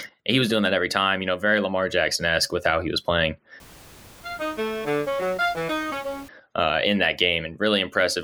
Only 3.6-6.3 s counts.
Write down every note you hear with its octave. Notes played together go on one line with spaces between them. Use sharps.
F5
D#4
A3
D3
C#4
F#3
F5
E3
D#4
C#4
C#4